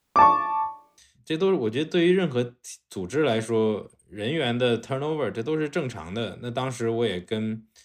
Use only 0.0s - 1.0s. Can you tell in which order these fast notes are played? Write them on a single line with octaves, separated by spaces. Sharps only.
D6 A5 C#6